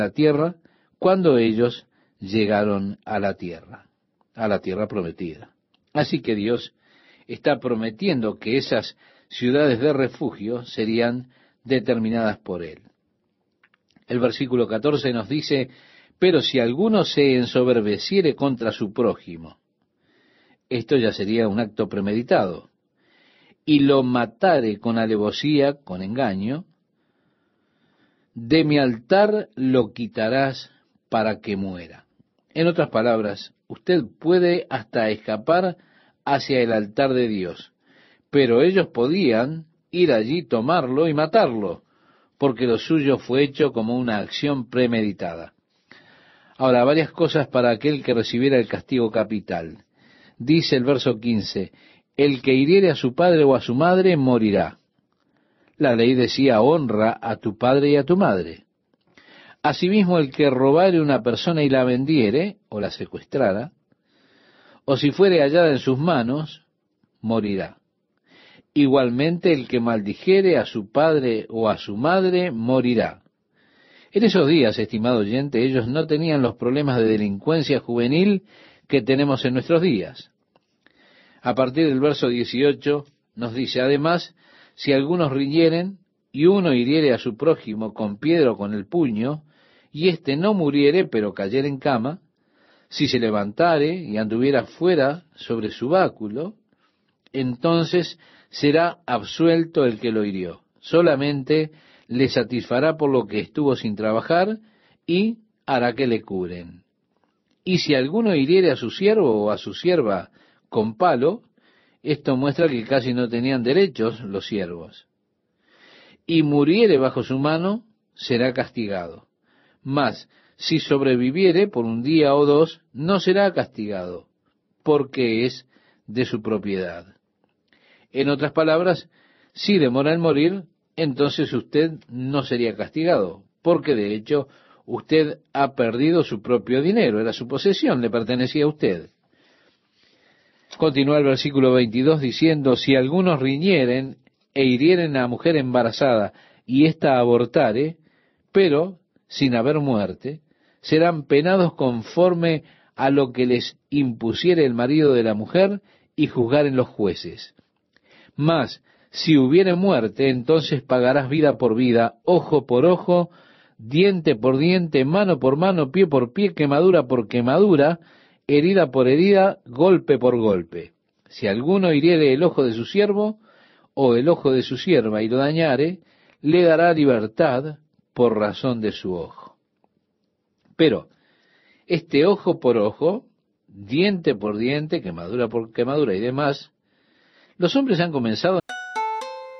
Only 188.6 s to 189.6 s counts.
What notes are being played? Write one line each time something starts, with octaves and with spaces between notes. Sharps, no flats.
F#5
A4
C5